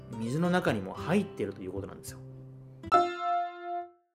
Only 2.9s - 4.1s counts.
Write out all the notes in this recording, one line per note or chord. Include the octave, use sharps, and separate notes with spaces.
F4 E6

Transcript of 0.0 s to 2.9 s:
水の中にも入っているということなんですよ、